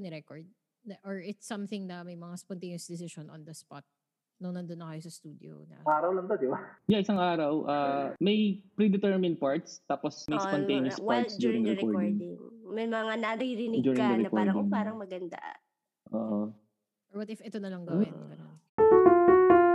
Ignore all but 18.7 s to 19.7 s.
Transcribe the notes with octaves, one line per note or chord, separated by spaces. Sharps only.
A4
F#4
F4
F#4
F4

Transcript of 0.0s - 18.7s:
ni-record? Or it's something na may mga spontaneous decision on the spot nung nandun na kayo sa studio na. Araw lang to, di ba? yeah, isang araw, uh, may predetermined parts, tapos may Oo, spontaneous while parts during, the recording. May mga naririnig During ka the na parang, oh, recording. parang maganda. Oo. Or what if ito na lang gawin? Oo. Ganun.